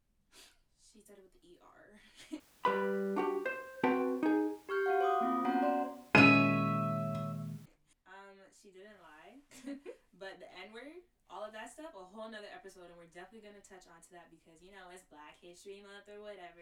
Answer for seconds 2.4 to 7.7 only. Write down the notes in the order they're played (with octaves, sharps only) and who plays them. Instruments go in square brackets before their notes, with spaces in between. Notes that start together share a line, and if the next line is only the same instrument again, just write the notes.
[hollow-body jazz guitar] G3 B4 B5
D4 F#4 G4
C5
C4 F#4 B4 G5 A5
D#4 G#4
[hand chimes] G4 C#6 F6 G6
F#4 F5 F#5
C5 D6 D#6
A#3 C4 F4
B3 C#4 F#4 C5 F#5 A#5
D5 C6
[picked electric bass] A#2 D#3 G#3 [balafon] C#4 [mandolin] C#5 E5 [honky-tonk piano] D#7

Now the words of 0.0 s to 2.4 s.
She said it with the ER.